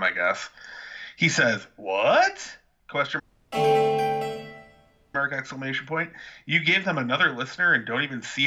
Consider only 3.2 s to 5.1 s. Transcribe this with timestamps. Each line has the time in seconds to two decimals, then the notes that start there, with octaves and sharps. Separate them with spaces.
3.52 D3 A3 C4 E5
3.64 G5
3.75 E5
3.99 G5
4.21 E5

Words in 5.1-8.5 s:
mark exclamation point. You gave them another listener and don't even see